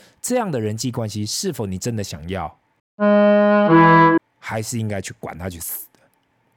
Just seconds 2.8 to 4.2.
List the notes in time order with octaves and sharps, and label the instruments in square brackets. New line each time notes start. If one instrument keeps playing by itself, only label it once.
[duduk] G#3
[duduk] E3 [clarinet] E4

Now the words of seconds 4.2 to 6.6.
还是应该去管他去死？